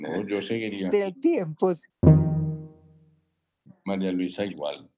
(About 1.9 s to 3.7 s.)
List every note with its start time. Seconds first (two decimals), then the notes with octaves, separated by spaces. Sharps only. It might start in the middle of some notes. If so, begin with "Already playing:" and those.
2.03 F2 D#3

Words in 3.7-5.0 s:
María Luisa igual.